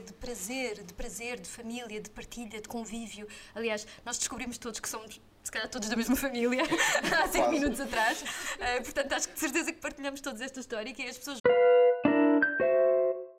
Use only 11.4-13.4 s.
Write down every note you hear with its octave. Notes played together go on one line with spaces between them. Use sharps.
B4 F5
D4 E4 A#4
G6
F#4 C5 E5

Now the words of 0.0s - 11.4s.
de prazer, de prazer, de família, de partilha, de convívio. Aliás, nós descobrimos todos que somos. Se calhar todos da mesma família, há cinco minutos atrás. Ah, portanto, acho que de certeza que partilhamos todos esta história, que é as pessoas